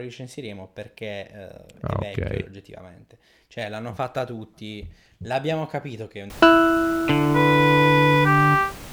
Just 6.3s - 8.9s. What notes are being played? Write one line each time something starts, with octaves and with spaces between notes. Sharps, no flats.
E4 E6 F#6
D3
B4
G4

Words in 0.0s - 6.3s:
recensiremo perché eh, è ah, vecchio okay. oggettivamente. Cioè l'hanno fatta tutti, l'abbiamo capito che è un